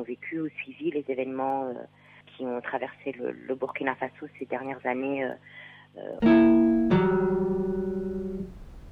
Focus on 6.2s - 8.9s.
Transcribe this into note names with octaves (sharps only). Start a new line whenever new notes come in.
A#3 E4
F#3 G3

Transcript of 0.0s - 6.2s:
vécu ou suivi les événements qui ont traversé le, Burkina Faso ces dernières années euh, euh,